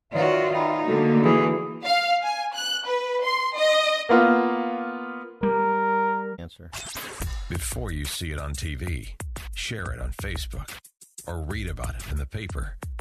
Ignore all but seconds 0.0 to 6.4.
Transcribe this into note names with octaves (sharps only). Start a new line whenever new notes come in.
D#3 F4 F#4 B4 C#5 D5 E5
D#4 G5 B5
D3 A3 A#3 F#4 A4
E3 G#4
F5
G#5
F#6
B4
C6
D#5
A#3 B3 F4
G3 A#4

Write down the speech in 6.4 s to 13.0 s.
Answer. Before you see it on TV, share it on Facebook, or read about it in the paper.